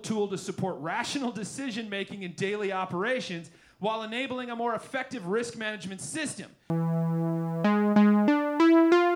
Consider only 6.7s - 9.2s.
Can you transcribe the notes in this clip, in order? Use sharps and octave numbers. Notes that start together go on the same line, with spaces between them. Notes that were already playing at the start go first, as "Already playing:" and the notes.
Already playing: E3
G#3
G#3
D4
E4
F4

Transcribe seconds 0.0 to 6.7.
tool to support rational decision making in daily operations while enabling a more effective risk management system.